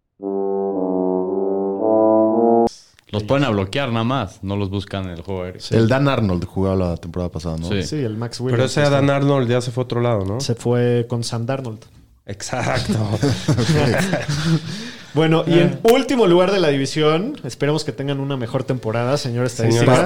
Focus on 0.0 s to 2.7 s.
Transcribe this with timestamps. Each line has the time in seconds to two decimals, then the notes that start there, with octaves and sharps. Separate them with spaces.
0.22 G2
0.73 F#2
1.26 G2
1.79 A2
2.31 A#2